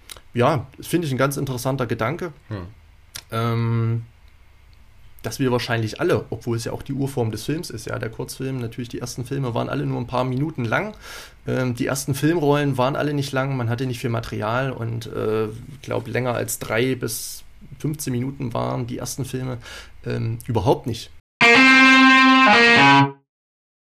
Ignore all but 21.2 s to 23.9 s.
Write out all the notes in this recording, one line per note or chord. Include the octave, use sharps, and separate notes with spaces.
A#3
C4
G#3
A#3
C#3